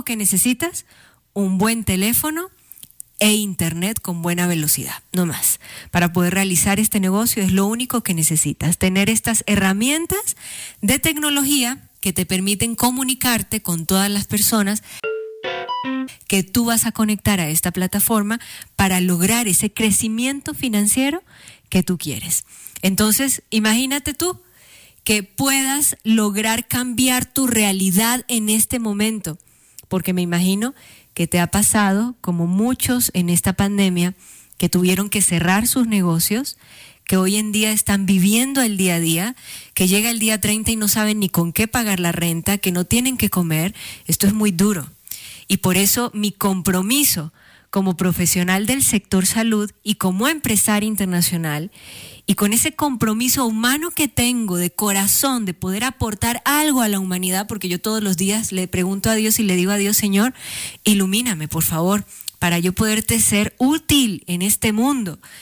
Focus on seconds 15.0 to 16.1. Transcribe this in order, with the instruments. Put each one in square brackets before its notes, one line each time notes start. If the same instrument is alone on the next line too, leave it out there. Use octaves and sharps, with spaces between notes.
[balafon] A4
[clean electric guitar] F#4 B4 F5 [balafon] C5
[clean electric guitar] B5
C4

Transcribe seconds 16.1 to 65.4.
que tú vas a conectar a esta plataforma para lograr ese crecimiento financiero que tú quieres. Entonces, imagínate tú que puedas lograr cambiar tu realidad en este momento, porque me imagino que te ha pasado, como muchos en esta pandemia, que tuvieron que cerrar sus negocios, que hoy en día están viviendo el día a día, que llega el día 30 y no saben ni con qué pagar la renta, que no tienen que comer. Esto es muy duro. Y por eso mi compromiso como profesional del sector salud y como empresaria internacional y con ese compromiso humano que tengo de corazón de poder aportar algo a la humanidad, porque yo todos los días le pregunto a Dios y le digo a Dios, Señor, ilumíname, por favor, para yo poderte ser útil en este mundo.